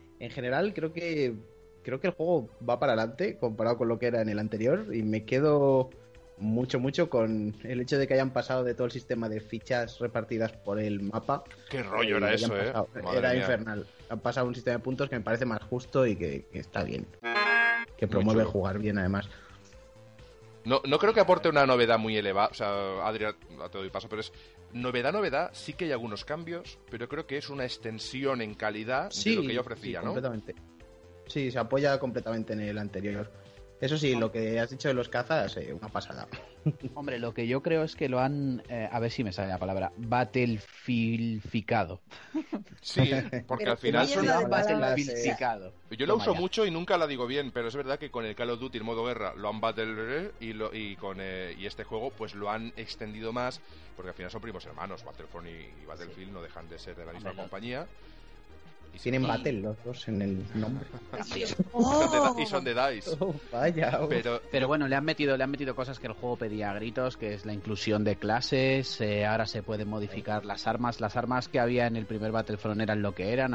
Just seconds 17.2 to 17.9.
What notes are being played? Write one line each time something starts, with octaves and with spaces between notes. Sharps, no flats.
A#2
G#3
A#3